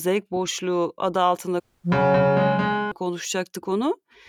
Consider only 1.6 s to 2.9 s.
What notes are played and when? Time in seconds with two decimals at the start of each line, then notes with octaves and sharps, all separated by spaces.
1.84 F3
1.91 C#3 F#3
2.14 C#3
2.37 G#3
2.59 G#3